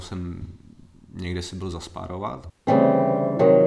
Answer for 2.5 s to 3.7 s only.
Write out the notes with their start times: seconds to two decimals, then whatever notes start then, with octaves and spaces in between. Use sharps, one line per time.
2.67 D2 C#3 E3 G3 C4
3.39 F2 C3 D#3 F#3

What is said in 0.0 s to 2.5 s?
jsem někde se byl zaspárovat